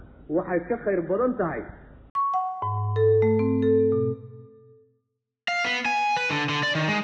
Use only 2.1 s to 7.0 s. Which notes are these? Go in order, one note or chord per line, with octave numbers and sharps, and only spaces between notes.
C#6
F#5
G#2
A4
A3
C4
A4
B2
F5
B3
G#5
B4
D3
D3
D5
D#3
G#3